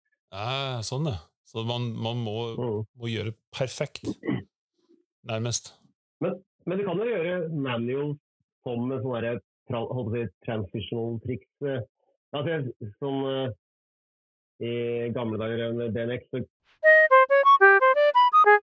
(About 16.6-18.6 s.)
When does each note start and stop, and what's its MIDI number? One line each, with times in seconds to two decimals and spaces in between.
16.84 17.05 75
17.10 17.23 72
17.30 17.44 73
17.45 17.55 85
17.60 17.78 67
17.81 17.95 72
17.95 18.10 74
18.15 18.28 83
18.33 18.45 87
18.46 18.55 68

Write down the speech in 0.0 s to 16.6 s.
Eh, sånn, ja. Så man, man må, Mm. må gjøre perfekt, nærmest. Men du kan jo gjøre manual som med sånne transitional triks. eh. Altså, som eh, i gamle dager med BNX så